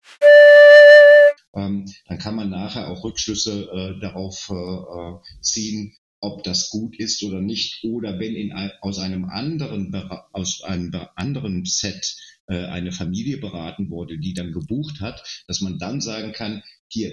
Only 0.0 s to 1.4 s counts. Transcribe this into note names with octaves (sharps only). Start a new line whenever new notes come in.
D5